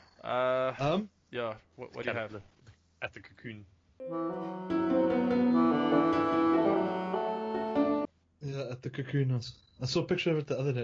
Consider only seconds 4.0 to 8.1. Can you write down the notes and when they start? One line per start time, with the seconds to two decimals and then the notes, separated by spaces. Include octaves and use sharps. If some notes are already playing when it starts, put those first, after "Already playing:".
Already playing: C4
4.09 E3
4.29 F#3
4.70 E4
4.90 C4
5.10 B3
5.31 B3
5.51 E3
5.72 D3
5.92 E3 D4
6.13 E4
6.33 E4
6.53 A3 F#4
6.66 G3
6.74 F#3
7.14 A3
7.54 F#4
7.75 D4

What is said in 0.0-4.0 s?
Uh, Um, yeah. What, what do you have? At the cocoon.